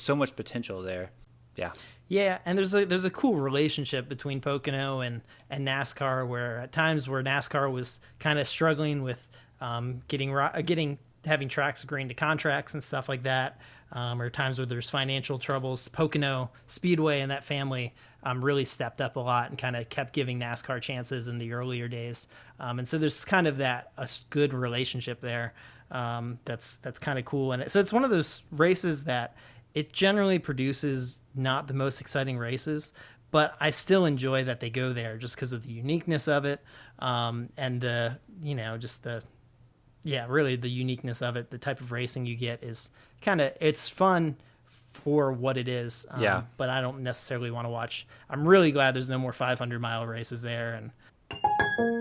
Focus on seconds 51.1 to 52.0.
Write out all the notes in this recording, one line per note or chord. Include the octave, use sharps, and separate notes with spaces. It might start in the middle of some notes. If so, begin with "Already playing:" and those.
F7
G#5
G#6
A#3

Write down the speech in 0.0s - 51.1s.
so much potential there. Yeah. Yeah, and there's a there's a cool relationship between Pocono and and NASCAR, where at times where NASCAR was kind of struggling with um, getting uh, getting having tracks agreeing to contracts and stuff like that, um, or times where there's financial troubles. Pocono Speedway and that family um, really stepped up a lot and kind of kept giving NASCAR chances in the earlier days. Um, and so there's kind of that a good relationship there. Um, that's that's kind of cool. And so it's one of those races that it generally produces not the most exciting races, but I still enjoy that they go there just because of the uniqueness of it um, and the you know just the yeah really the uniqueness of it. The type of racing you get is kind of it's fun for what it is. Um, yeah. But I don't necessarily want to watch. I'm really glad there's no more 500 mile races there, and